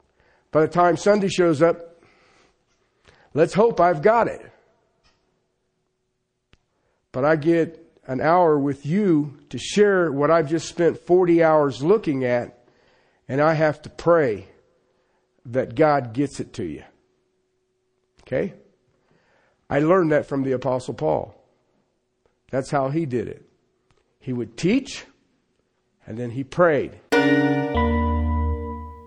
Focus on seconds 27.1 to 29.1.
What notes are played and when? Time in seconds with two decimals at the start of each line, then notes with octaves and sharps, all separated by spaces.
27.12 C#3 D4 A#4 F#5
27.75 D#2 A#3 B5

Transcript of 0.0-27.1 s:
By the time Sunday shows up, Let's hope I've got it. But I get an hour with you to share what I've just spent 40 hours looking at, and I have to pray that God gets it to you. Okay? I learned that from the Apostle Paul. That's how he did it. He would teach, and then he prayed.